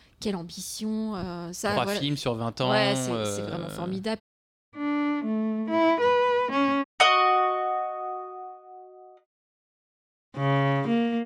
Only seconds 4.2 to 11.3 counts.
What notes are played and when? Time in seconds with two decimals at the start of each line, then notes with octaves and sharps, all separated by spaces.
4.76 D4
5.25 A3
5.70 E4
6.01 B4
6.52 C#4
7.00 F#4 D#5
10.36 C#3
10.88 A#3